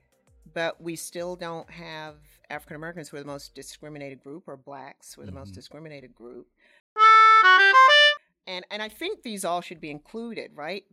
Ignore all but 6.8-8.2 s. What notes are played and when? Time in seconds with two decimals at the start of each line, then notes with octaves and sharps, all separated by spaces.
6.99 A4
7.44 F#4
7.58 G4
7.74 C5
7.89 D5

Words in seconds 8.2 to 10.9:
And and I think these all should be included, right?